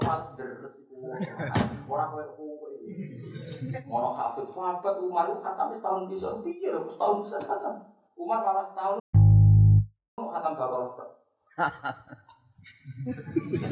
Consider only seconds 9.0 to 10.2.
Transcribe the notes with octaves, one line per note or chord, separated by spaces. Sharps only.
G#1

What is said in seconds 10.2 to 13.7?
mau khatam bakal.